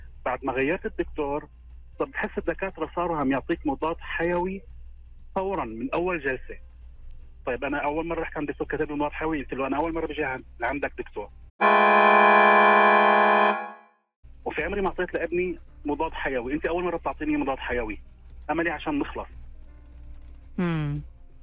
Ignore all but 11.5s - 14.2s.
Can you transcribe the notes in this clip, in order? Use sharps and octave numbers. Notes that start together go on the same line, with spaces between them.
G#3 A3 F4 B4 G5 G#5